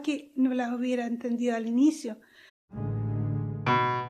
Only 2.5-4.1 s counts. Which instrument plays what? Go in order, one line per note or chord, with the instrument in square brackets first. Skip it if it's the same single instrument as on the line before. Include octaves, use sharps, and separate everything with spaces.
[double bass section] A1 D3 G#3
[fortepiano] B2